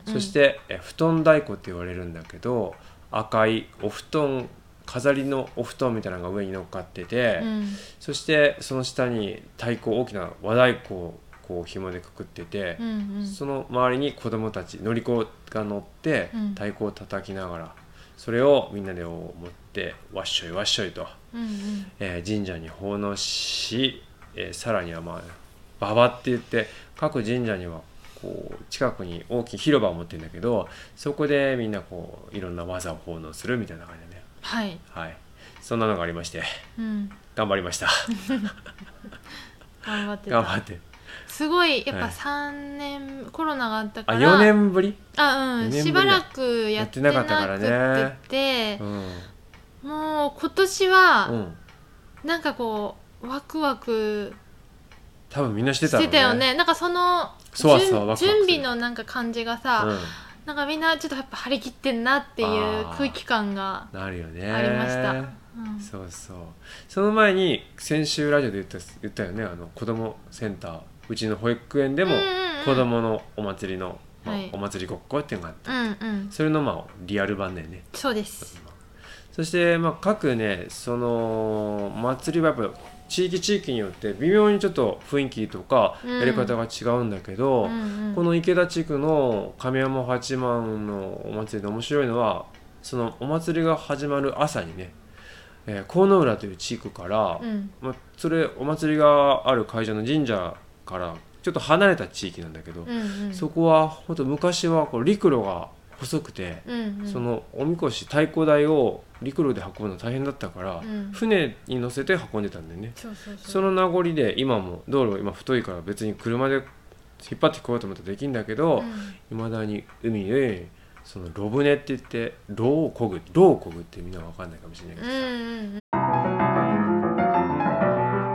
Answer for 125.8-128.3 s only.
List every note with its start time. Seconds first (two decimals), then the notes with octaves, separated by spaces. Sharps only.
125.93 C2 A#5
126.03 B2 A#5
126.13 G#5
126.25 F#3
126.39 C2
126.56 A1
126.71 G#2
126.87 F3
127.03 A1
127.18 F#3 F5
127.34 F2 A5
127.49 D3 A5
127.60 G#5
127.65 F#1
127.71 E5
127.81 B1 D5
127.97 B2
128.13 G3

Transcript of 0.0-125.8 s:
そしてえ布団太鼓って言われるんだけど赤いお布団飾りのお布団みたいなのが上に乗っかってて、うん。そしてその下に太鼓大きな和太鼓をこう紐でくくっててう、んうん。その周りに子供たち乗り子が乗ってうん。太鼓を叩きながらそれをみんなで持ってわっしょいわっしょいと、うんうん。えー神社に奉納し、えーさらにはまあ馬場って言って各神社にはこう近くに大きい広場を持ってるんだけどそこでみんなこういろんな技を奉納するみたいな感じでね。はい。はい。そんなのがありましてうん。頑張りました。頑張ってた。頑張ってすごいやっぱはい。3年、コロナがあったかあら4年ぶり？あうん。四年ぶりだ。しばらくやってなかったやってなかったからてうんもう今年は、うん。なんかこうワクワク多分みんなしてしたろうてたよね。なんかそのそわそわ準ワクワクする。準備のなんか感じがさ、うん。なんかみんなちょっとやっぱ張り切ってんなっていうあー空気感がなるよね。ありました、うん。そうそう。その前に先週ラジオで言った言ったよね。あの子供センターうちの保育園でも子供のお祭りの、まあはい。お祭りごっこっていうのがあった、それのまあリアル版だよね。そうです。そしてまあ各ねその祭りはやっぱ地域地域によって微妙にちょっと雰囲気とかうん。やり方が違うんだけど、うんうん。この池田地区の亀山八幡のお祭りで面白いのはそのお祭りが始まる朝にね、えー河野浦という地区から、うん。まあ、それお祭りがある会場の神社からちょっと離れた地域なんだけど、うんうん。そこは本当昔はこう陸路が細くて、うんうん。そのおみこし太鼓台を陸路で運ぶの大変だったから、うん。船に乗せて運んでたんだよね。その名残で今も道路今太いから別に車で引っ張ってこようと思ったらできるんだけどいま、未だに海でそのロブネって言ってロをこぐロをこぐってみんなわかんないかもしれないけどさ、うんうんうん。